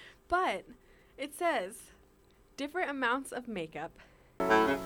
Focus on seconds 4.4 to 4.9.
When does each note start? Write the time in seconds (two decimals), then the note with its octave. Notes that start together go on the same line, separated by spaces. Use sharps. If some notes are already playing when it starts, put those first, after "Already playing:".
Already playing: F#3 C#4 E4 A4
4.49 A2
4.66 C#3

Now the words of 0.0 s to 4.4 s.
But it says different amounts of makeup